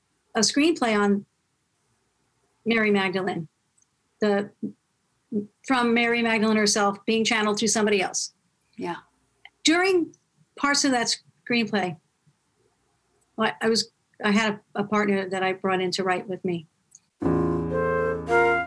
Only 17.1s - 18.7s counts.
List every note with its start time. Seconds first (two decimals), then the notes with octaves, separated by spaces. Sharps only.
17.22 A1 E2 F4
17.71 A4 C5
18.28 F4 A#4 F5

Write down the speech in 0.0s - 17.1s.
a screenplay on Mary Magdalene, the from Mary Magdalene herself being channeled through somebody else. Yeah. During parts of that screenplay, I was I had a, a, partner that I brought in to write with me,